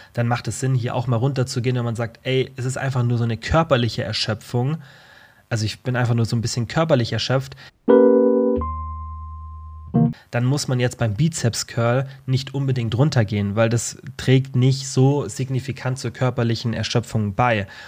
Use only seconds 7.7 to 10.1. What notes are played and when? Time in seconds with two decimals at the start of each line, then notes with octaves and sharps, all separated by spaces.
7.88 A#3 C#4 G4 A#4 B4
8.57 D#2 C6
9.94 C3 D#3 E3 A#3